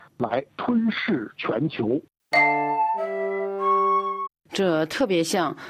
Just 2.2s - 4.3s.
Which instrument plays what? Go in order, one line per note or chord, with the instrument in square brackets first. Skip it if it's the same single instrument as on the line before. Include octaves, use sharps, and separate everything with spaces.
[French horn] D3 [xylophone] D#5 F5 [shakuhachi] A5
[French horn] G3 [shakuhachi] E5
[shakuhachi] C#6